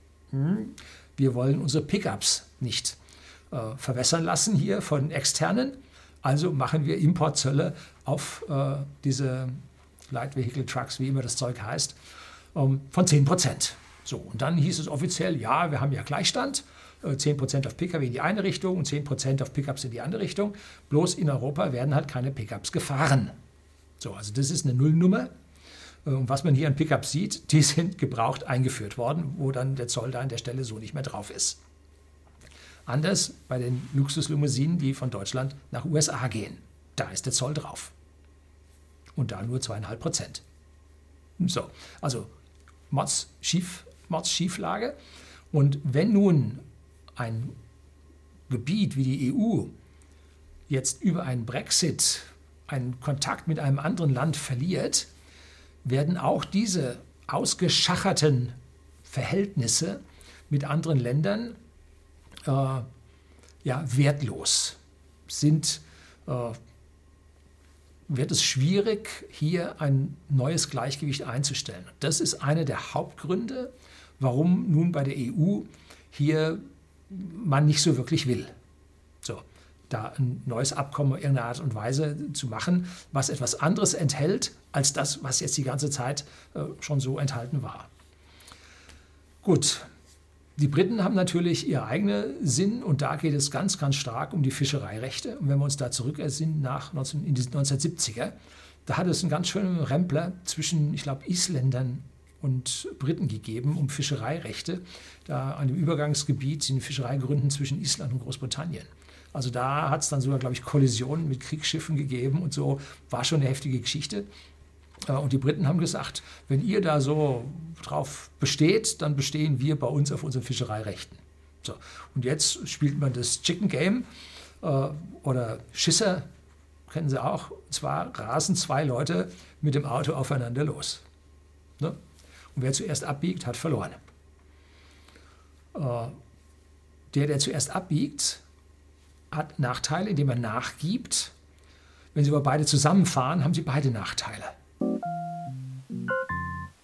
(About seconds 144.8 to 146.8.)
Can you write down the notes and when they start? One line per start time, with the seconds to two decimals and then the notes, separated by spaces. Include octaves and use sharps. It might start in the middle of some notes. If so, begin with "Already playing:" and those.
144.81 F#3 A3 C4 D#4 F#4 D5
145.03 E3 F5
145.47 C3
145.90 B2 F#3 A#3
146.08 C5 C6 F6 F#6
146.29 F2 C#3 C6 A6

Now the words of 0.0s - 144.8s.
hm, wir wollen unsere Pickups nicht äh, verwässern lassen hier von externen, also machen wir Importzölle auf äh, diese Light Vehicle Trucks, wie immer das Zeug heißt, ähm, von 10 Prozent. So, und dann hieß es offiziell, ja, wir haben ja Gleichstand, 10 äh, Prozent auf Pkw in die eine Richtung und 10 Prozent auf Pickups in die andere Richtung. Bloß in Europa werden halt keine Pickups gefahren. So, also das ist eine Nullnummer. Äh, und was man hier an Pickups sieht, die sind gebraucht eingeführt worden, wo dann der Zoll da an der Stelle so nicht mehr drauf ist. Anders bei den Luxuslimousinen, die von Deutschland nach USA gehen. Da ist der Zoll drauf. Und da nur zweieinhalb Prozent. So, also Mordsschief, Mordsschieflage. Und wenn nun ein Gebiet wie die EU jetzt über einen Brexit einen Kontakt mit einem anderen Land verliert, werden auch diese ausgeschacherten Verhältnisse mit anderen Ländern äh, ja, wertlos. Sind, äh, wird es schwierig, hier ein neues Gleichgewicht einzustellen. Das ist einer der Hauptgründe, warum nun bei der EU hier man nicht so wirklich will. So, da ein neues Abkommen in irgendeiner Art und Weise zu machen, was etwas anderes enthält als das, was jetzt die ganze Zeit äh, schon so enthalten war. Gut, die Briten haben natürlich ihre eigene Sinn und da geht es ganz, ganz stark um die Fischereirechte. Und wenn wir uns da zurückersinnen nach 19, in die 1970er, da hat es einen ganz schönen Rempler zwischen, ich glaube, Isländern und Briten gegeben um Fischereirechte, da an dem Übergangsgebiet in Fischereigründen zwischen Island und Großbritannien. Also da hat es dann sogar, glaube ich, Kollisionen mit Kriegsschiffen gegeben und so, war schon eine heftige Geschichte. Äh, und die Briten haben gesagt, wenn ihr da so drauf besteht, dann bestehen wir bei uns auf unseren Fischereirechten. So. Und jetzt spielt man das Chicken Game äh, oder Schisser, kennen Sie auch. Und zwar rasen zwei Leute mit dem Auto aufeinander los. Ne? Und wer zuerst abbiegt, hat verloren. Äh, der, der zuerst abbiegt, hat Nachteile, indem er nachgibt. Wenn Sie aber beide zusammenfahren, haben Sie beide Nachteile.